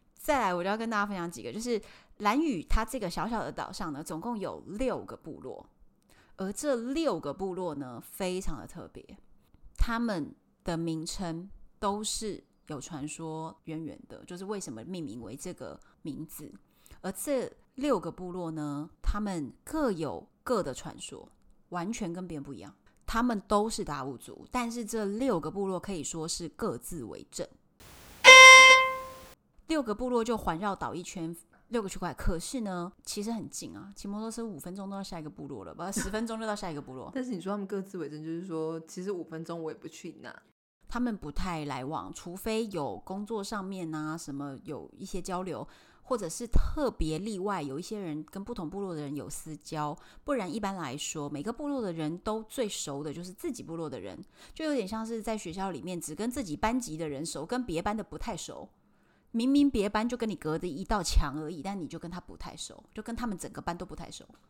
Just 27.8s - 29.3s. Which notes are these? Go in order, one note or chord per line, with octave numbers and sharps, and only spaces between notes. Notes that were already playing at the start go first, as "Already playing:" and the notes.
C5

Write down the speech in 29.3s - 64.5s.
六个部落就环绕岛一圈。六个区块，可是呢，其实很近啊，骑摩托车五分钟都到下一个部落了，不，十分钟就到下一个部落。但是你说他们各自为政，就是说，其实五分钟我也不去那。他们不太来往，除非有工作上面啊什么有一些交流，或者是特别例外，有一些人跟不同部落的人有私交，不然一般来说，每个部落的人都最熟的就是自己部落的人，就有点像是在学校里面只跟自己班级的人熟，跟别班的不太熟。明明别班就跟你隔着一道墙而已，但你就跟他不太熟，就跟他们整个班都不太熟。